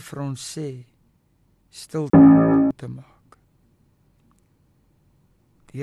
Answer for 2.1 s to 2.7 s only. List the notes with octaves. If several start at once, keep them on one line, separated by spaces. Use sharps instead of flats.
A1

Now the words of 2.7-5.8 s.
te maak. Die